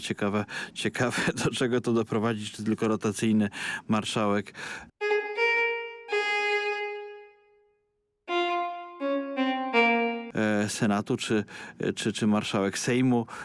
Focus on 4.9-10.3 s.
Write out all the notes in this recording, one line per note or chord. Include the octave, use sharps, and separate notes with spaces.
G#4
A#4
G#4
F4
C#4
C4
A#3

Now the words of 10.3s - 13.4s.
Senatu, czy, czy, czy marszałek Sejmu,